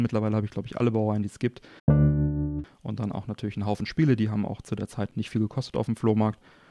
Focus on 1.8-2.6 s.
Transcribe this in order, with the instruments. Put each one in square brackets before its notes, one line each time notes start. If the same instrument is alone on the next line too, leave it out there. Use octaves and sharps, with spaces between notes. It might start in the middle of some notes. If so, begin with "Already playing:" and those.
[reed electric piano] D2 D4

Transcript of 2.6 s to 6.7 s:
Und dann auch natürlich einen Haufen Spiele, die haben auch zu der Zeit nicht viel gekostet auf dem Flohmarkt.